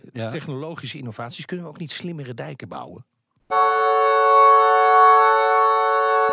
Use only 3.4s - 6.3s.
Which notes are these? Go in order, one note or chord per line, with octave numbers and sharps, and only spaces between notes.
A4 C#5 F#5